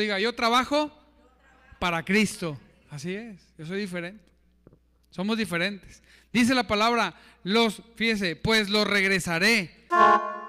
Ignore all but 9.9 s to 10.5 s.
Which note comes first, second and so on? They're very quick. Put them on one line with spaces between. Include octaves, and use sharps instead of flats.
F4 A3 G#3